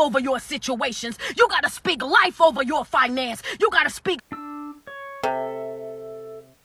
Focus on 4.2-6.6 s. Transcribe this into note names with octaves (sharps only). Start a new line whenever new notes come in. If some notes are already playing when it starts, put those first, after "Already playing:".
D4 E6
C#5
C3 A4 E5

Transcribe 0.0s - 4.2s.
over your situations. You got to speak life over your finance. You got to speak